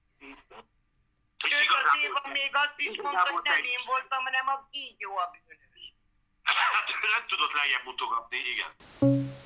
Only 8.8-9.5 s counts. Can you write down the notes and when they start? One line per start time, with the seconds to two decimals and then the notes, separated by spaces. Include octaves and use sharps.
9.02 C2 C#4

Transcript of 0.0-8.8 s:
És Sőt, az Éva még azt is mondta, hogy nem én voltam, hanem a kígyó a bűnös. hát ő nem tudott lejjebb mutogatni, igen.